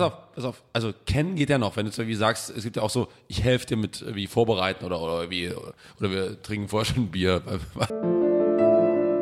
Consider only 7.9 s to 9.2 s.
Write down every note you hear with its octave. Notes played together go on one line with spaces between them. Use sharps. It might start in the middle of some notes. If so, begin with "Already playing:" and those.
Already playing: A3 D5
F3
D4
A3
A2 E5
F3
D4